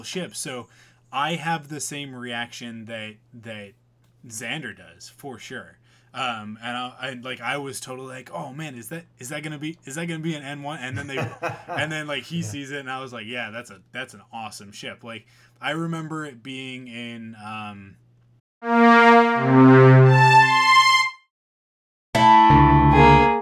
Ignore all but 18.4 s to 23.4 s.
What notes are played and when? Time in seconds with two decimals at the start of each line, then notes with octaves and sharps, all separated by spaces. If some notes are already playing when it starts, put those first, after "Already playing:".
18.62 A#3
19.35 C3
20.04 A5
20.39 C6
22.15 A3 E4
22.50 C#2 D3
22.92 A#3 G#4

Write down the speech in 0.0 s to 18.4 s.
ship. So I have the same reaction that that Zander does for sure. Um, and I, I, like I was totally like, oh man, is that is that gonna be is that gonna be an N one? And then they and then like he yeah. sees it, and I was like, yeah, that's a that's an awesome ship. Like I remember it being in um,